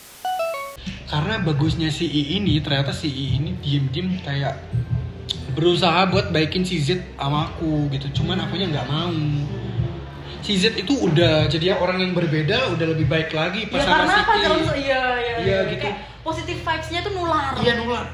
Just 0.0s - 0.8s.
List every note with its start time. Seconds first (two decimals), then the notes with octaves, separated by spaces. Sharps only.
0.25 F#5
0.39 E5
0.54 C#5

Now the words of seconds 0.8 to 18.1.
karena bagusnya si I ini ternyata si I ini diem diem kayak berusaha buat baikin si Z sama aku gitu cuman akunya nggak mau si Z itu udah jadi orang yang berbeda udah lebih baik lagi pas ya sama karena si apa I. kalau iya iya Iya, gitu. kayak positif vibes-nya tuh nular Iya nular.